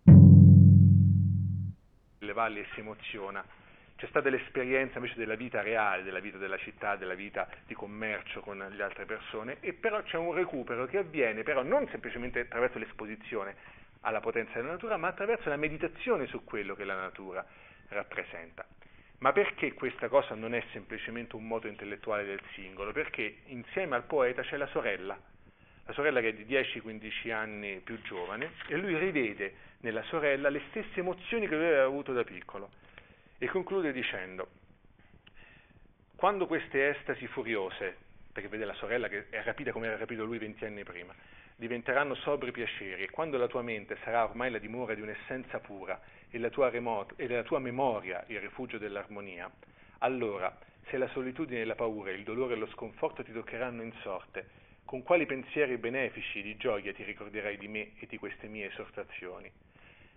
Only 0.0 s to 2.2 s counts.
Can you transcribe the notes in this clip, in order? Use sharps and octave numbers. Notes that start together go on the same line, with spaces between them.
G2 C#3 E3 F#3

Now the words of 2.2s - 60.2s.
le valli e si emoziona. C'è stata l'esperienza invece della vita reale, della vita della città, della vita di commercio con le altre persone, e però c'è un recupero che avviene però non semplicemente attraverso l'esposizione, alla potenza della natura, ma attraverso la meditazione su quello che la natura rappresenta. Ma perché questa cosa non è semplicemente un moto intellettuale del singolo? Perché insieme al poeta c'è la sorella, la sorella che è di 10-15 anni più giovane, e lui rivede nella sorella le stesse emozioni che lui aveva avuto da piccolo. E conclude dicendo, quando queste estasi furiose, perché vede la sorella che è rapita come era rapito lui 20 anni prima, diventeranno sobri piaceri e quando la tua mente sarà ormai la dimora di un'essenza pura e la tua, remoto, e la tua memoria il rifugio dell'armonia, allora, se la solitudine e la paura, il dolore e lo sconforto ti toccheranno in sorte, con quali pensieri benefici di gioia ti ricorderai di me e di queste mie esortazioni?